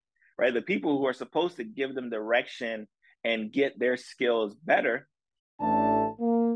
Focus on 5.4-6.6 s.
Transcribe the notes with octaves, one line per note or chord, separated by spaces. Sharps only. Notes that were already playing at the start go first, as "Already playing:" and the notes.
A1 A3 D4 A5
A#3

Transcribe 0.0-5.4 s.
right? The people who are supposed to give them direction and get their skills better